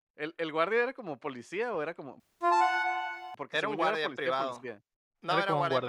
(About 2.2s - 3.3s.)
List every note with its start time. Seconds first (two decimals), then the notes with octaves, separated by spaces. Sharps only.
2.42 F4
2.51 A5
2.60 F#5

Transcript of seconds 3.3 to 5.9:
Porque Era un guardia policía, privado. policía. No, Era era guardia guardia.